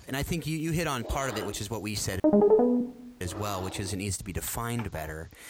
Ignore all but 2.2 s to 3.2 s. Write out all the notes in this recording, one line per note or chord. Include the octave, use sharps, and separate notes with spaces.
D#4
G#3
G#4
A4
B3